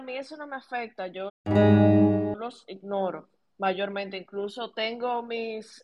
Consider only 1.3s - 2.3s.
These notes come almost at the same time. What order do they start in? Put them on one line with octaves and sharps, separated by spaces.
G#2 G3 G#3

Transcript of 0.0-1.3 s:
mí eso no me afecta, yo